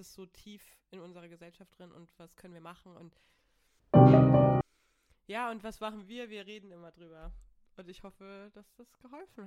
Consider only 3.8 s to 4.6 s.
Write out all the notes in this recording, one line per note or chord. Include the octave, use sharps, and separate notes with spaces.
D2 C3 D#3 G3 C4 D5
D#5
D5